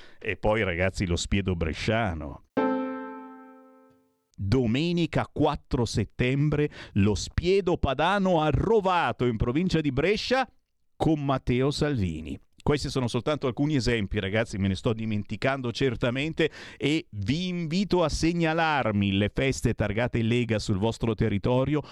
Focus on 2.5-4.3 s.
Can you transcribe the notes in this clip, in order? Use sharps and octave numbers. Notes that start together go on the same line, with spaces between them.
C4 A4